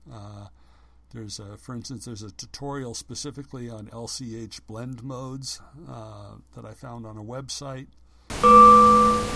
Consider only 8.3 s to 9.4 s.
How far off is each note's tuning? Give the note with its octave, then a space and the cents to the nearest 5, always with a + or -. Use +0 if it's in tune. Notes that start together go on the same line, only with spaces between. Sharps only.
A3 -30 B4 -10 D6 +0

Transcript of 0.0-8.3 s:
Uh, there's a, for instance, there's a tutorial specifically on LCH blend modes uh, that I found on a website.